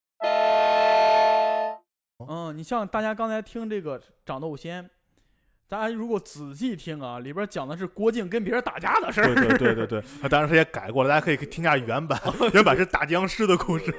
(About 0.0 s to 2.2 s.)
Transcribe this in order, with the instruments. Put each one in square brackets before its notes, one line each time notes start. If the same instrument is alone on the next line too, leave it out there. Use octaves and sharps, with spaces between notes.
[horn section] A3 F4 D#5 E5 A5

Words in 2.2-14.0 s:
嗯，你像大家刚才听这个长豆仙，大家如果仔细听啊，里边讲的是郭靖跟别人打架的事儿。对对对对对，他当然他也改过了，大家可以听一下原版，原版是打僵尸的故事。